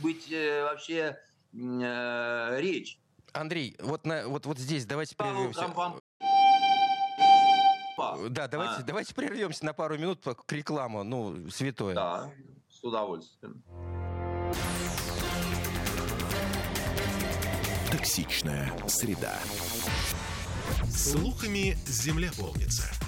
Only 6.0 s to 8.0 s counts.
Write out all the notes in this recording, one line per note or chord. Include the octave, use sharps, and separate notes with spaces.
G5
G5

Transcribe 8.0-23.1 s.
Да, давайте, а. давайте прервемся на пару минут к рекламу, ну, святое. Да, с удовольствием. Токсичная среда. Слухами земля полнится.